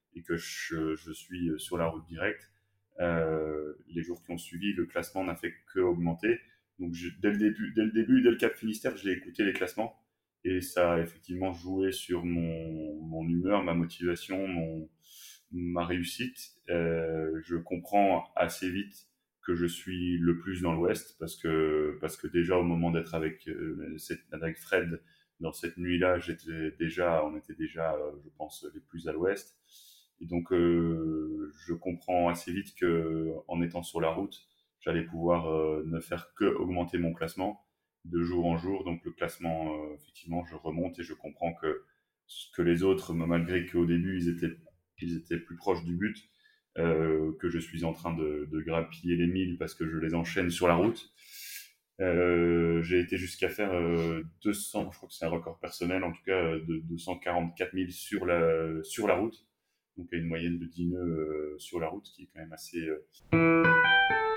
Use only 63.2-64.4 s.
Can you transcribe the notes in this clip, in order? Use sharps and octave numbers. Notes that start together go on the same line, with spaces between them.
E3
B4
G5
A4